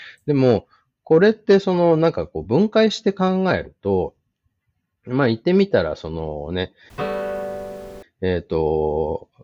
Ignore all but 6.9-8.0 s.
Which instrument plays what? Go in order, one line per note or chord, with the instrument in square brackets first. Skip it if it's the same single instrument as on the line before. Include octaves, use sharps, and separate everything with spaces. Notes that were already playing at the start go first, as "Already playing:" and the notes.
[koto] G3 A3 B3 F#4